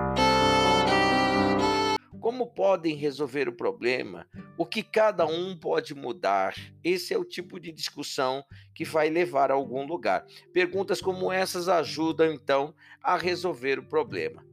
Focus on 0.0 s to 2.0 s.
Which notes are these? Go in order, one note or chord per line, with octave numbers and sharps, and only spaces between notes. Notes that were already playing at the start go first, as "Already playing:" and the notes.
Already playing: C2
C4 A4
G2
F#3
D#4 G4
C4
G2
G3 A4